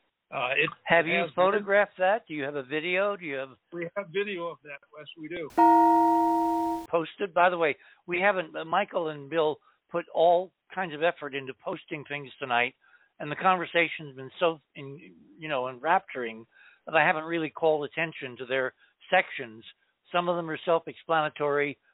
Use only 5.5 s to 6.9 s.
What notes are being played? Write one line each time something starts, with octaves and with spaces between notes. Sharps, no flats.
E4 F5 A#5